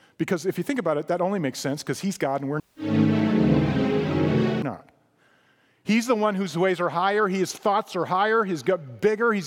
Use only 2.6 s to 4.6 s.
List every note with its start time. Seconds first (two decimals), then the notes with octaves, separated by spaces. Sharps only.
2.75 G#2 D#3 A3 C#4 D#4
3.04 G#2 F#3 A3 E4
3.32 D#2 C#3 E3 C4 D#4
3.61 C#3 G#3 C4 D#4
3.89 F#2 D#3 F#3 C#4 E4
4.18 C3 E3 A3 F#4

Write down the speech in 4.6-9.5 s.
not. He's the one whose ways are higher, his thoughts are higher, he's got bigger, he's